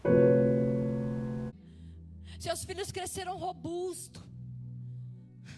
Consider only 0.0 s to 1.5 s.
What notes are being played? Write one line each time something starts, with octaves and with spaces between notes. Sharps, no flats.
D2 C3 F3 B4 C#5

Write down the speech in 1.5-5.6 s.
Seus filhos cresceram robustos.